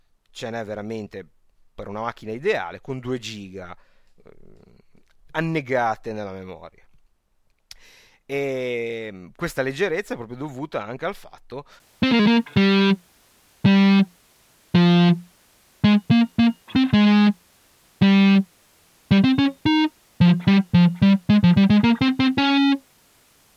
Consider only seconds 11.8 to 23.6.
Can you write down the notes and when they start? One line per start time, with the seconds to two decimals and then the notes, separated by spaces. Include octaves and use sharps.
12.03 C4
12.12 A#3
12.19 G#3
12.27 A#3
12.57 G3
13.66 G3
14.75 F3
15.84 G#3
16.11 A#3
16.39 A#3
16.76 C4
16.93 G#3
18.02 G3
19.11 G3
19.24 C4
19.39 C#4
19.66 D#4
20.21 F3
20.47 G3
20.74 F3
21.02 G3
21.30 G#3
21.44 F3
21.57 G3
21.70 G#3
21.84 A#3
22.01 C4
22.20 C4
22.38 C#4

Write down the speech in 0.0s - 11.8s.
ce n'è veramente per una macchina ideale, con 2 giga eh, annegate nella memoria. E questa leggerezza è proprio dovuta anche al fatto